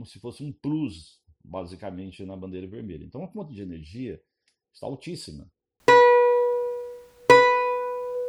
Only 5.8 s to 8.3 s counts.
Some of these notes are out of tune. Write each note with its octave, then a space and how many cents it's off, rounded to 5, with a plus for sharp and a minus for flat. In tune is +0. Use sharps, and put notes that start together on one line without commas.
B4 -25
B4 +0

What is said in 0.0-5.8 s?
se fosse um plus, basicamente, na bandeira vermelha. Então a conta de energia está altíssima.